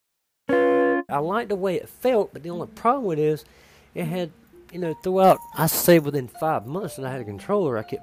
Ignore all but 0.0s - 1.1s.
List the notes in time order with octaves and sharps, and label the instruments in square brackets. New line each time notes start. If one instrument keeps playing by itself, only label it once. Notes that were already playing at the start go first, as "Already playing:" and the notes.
[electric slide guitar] C#4 F4 [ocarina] B4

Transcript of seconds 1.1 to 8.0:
I liked the way it felt, but the only problem with it is it had you know, throughout, I say within five months that I had a controller, I kept